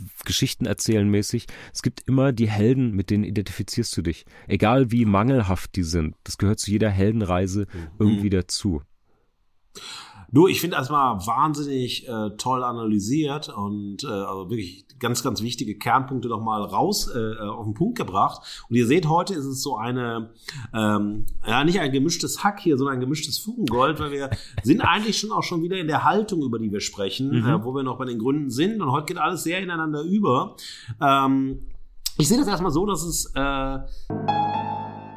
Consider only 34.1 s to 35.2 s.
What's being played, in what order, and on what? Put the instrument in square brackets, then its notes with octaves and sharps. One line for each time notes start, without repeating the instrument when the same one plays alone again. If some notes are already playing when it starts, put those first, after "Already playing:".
Already playing: [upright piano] G#1 G#2 D#3 A3
G#5
A5